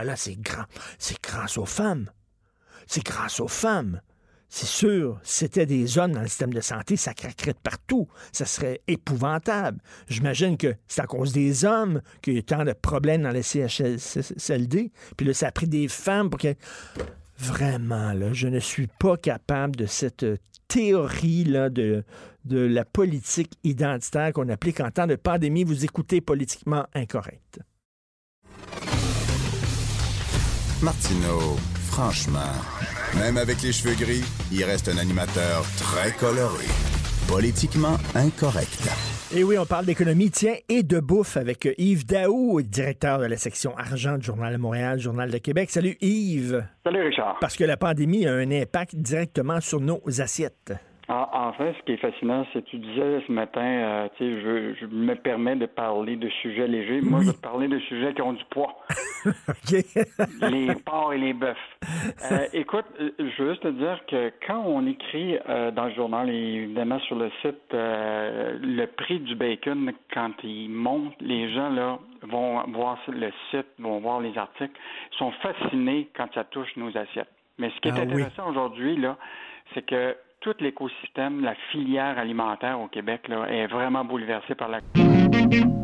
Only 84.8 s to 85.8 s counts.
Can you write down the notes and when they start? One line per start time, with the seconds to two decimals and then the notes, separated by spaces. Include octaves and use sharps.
84.95 A#2 F3 G#3 C#4 F4
85.14 F#3
85.33 A#3
85.52 A#3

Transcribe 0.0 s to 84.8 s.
là, c'est grand. C'est grâce aux femmes c'est grâce aux femmes. C'est sûr, c'était des hommes dans le système de santé, ça craquerait de partout. Ça serait épouvantable. J'imagine que c'est à cause des hommes qu'il y a eu tant de problèmes dans les CHSLD. Puis là, ça a pris des femmes pour que... Vraiment, là, je ne suis pas capable de cette théorie là, de, de la politique identitaire qu'on applique en temps de pandémie. Vous écoutez politiquement incorrect. Martineau franchement, même avec les cheveux gris, il reste un animateur très coloré. Politiquement incorrect. Et oui, on parle d'économie, tiens, et de bouffe avec Yves Daou, directeur de la section argent du Journal de Montréal, Journal de Québec. Salut Yves. Salut Richard. Parce que la pandémie a un impact directement sur nos assiettes. En, fait, ce qui est fascinant, c'est que tu disais ce matin, euh, tu sais, je, je, me permets de parler de sujets légers. Moi, je vais te parler de sujets qui ont du poids. les porcs et les bœufs. Euh, écoute, euh, je veux juste te dire que quand on écrit dans le journal et évidemment sur le site le prix du bacon, quand il monte, les gens là vont voir le site, vont voir les articles, sont fascinés quand ça touche nos assiettes. Mais ce qui est ah intéressant aujourd'hui, là, c'est que tout l'écosystème, la filière alimentaire au Québec là, est vraiment bouleversée par la